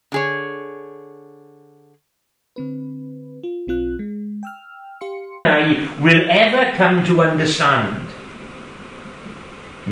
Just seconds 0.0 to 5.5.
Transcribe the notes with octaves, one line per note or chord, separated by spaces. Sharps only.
D3 G#4 C#5
D3 C4 B4
F4
B1 C4 F4 F#6
G#3
G5 E6 F6
G4 F5 C6 C#7